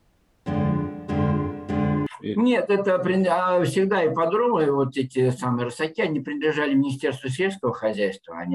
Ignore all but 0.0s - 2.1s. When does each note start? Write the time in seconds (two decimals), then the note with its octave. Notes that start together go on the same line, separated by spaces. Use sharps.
0.46 F2 D3 F3 G#3
1.08 F2 D3 F3 G#3
1.69 F2 D3 F3 G#3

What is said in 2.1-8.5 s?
Нет, это а всегда ипподромы, вот эти самые рысаки, они принадлежали Министерству сельского хозяйства, они